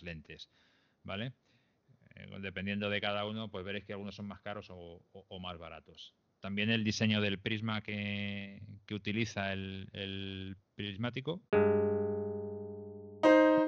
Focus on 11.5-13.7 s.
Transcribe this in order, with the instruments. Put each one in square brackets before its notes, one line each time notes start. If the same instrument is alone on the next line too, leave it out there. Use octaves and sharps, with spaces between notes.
[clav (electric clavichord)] G2 G#3
[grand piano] D#4 C5